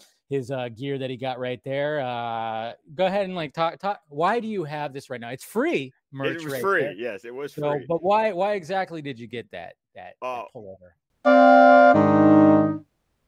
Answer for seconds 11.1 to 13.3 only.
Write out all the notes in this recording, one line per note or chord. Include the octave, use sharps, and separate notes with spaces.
C4 D5 F5
G#2 D#3 D4 D#4